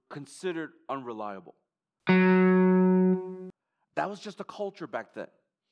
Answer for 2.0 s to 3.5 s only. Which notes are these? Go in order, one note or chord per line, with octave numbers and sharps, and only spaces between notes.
F#3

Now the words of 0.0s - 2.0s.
considered unreliable.